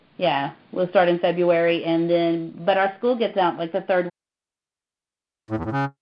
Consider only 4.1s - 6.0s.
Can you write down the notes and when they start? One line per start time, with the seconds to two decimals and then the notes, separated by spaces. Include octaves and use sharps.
5.51 A2
5.58 E2
5.65 A2
5.72 C#3